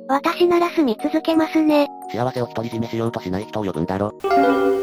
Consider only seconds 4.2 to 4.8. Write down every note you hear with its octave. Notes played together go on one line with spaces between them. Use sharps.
G4
F5
C#4
B4
G4